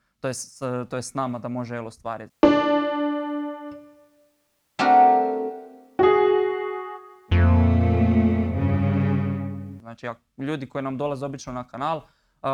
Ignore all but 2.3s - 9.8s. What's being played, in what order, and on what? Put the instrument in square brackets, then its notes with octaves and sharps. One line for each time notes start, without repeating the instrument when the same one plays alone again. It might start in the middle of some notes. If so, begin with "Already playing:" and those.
[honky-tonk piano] D4
[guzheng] A3 C4 D4 F#4 G4 A#4
[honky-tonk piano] F#4 G#4
[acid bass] F2 [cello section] A#2 A3
[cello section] G2 C#3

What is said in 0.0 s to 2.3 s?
To je, s, to je s nama da može jel ostvariti.